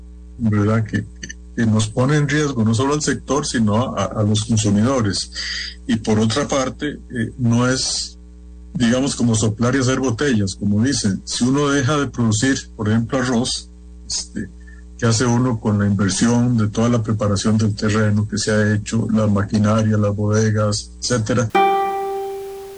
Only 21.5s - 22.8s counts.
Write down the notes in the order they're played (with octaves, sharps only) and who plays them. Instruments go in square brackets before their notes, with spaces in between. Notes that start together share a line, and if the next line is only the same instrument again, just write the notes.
[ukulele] G4